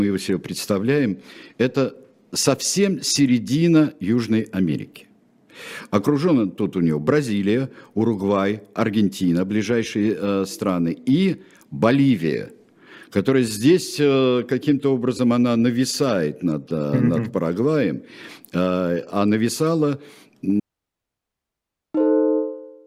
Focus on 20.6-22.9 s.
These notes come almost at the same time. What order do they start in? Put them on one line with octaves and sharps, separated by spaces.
D#4 C5 A4